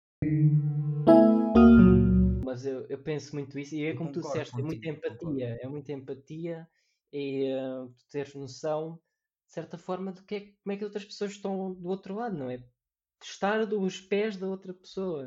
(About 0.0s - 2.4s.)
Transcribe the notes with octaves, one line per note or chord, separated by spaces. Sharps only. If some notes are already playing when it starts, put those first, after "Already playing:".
D3 D#3
A3 B3 E4 E5 G#5
D2 A#3 F#4 D#6 F6
C#2 A#2 F#3